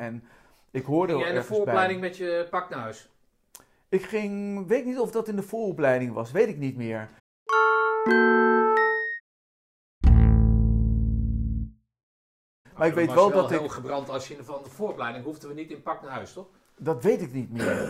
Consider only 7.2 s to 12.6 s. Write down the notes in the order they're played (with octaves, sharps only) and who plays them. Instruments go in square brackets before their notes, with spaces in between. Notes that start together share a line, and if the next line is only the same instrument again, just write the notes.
[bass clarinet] A4 [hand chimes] C#6 F6
[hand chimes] A#3 F#4 G6
A#6
[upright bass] A1 D2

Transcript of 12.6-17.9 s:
Maar ik weet wel dat heel ik, gebrand als je van de vooropleiding hoefden we niet in pak naar huis, toch? dat weet ik niet meer.